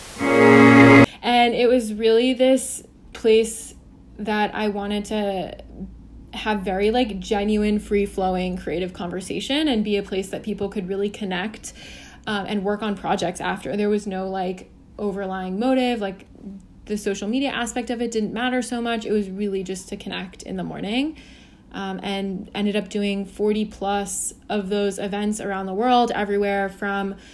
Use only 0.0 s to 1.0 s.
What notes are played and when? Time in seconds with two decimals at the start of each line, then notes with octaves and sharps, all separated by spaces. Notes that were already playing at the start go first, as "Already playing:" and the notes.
0.20 A#2 A#3 C#4 G#4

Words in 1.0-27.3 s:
And it was really this place that I wanted to have very like genuine, free flowing creative conversation and be a place that people could really connect um, and work on projects after. There was no like overlying motive, like the social media aspect of it didn't matter so much. It was really just to connect in the morning. Um, and ended up doing 40 plus of those events around the world, everywhere from